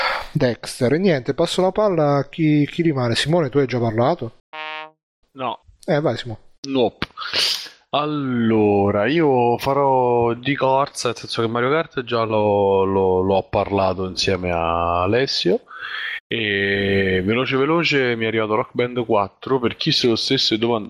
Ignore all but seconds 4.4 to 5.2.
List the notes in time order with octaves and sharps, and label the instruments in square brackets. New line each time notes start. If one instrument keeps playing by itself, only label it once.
[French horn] D#3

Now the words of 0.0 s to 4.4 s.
Dexter e niente passo la palla a chi, chi rimane Simone tu hai già parlato?